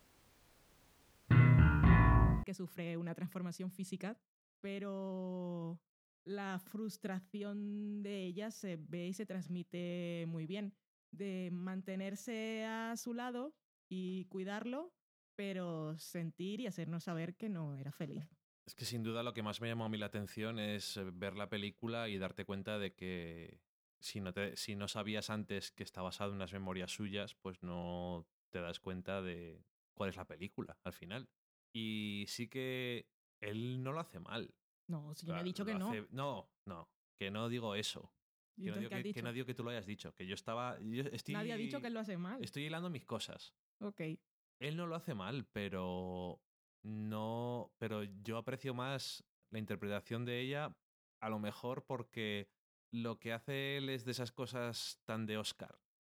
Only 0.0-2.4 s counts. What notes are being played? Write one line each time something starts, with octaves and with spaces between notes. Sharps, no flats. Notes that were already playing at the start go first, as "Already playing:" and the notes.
B2 D#3
D2
A1 D2 B2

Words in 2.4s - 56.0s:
que sufre una transformación física, pero la frustración de ella se ve y se transmite muy bien, de mantenerse a su lado y cuidarlo, pero sentir y hacernos saber que no era feliz. Es que sin duda lo que más me llamó a mí la atención es eh, ver la película y darte cuenta de que si no, te, si no sabías antes que está basado en unas memorias suyas, pues no te das cuenta de cuál es la película al final. Y sí que él no lo hace mal. No, si yo me he dicho que no. No, no, que no digo eso. ¿Y Que no, digo que, que dicho? no digo que tú lo hayas dicho. Que yo estaba. yo estoy, Nadie ha dicho que él lo hace mal. Estoy hilando mis cosas. Ok. Él no lo hace mal, pero no. Pero yo aprecio más la interpretación de ella, a lo mejor porque lo que hace él es de esas cosas tan de Oscar.